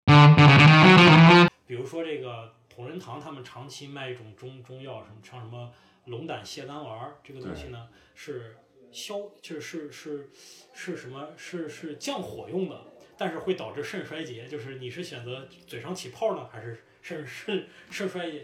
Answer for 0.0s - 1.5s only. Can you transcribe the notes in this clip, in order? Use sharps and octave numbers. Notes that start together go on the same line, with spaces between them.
D3
D3
C#3
D3
D#3
F#3
F3
D#3
E3
F3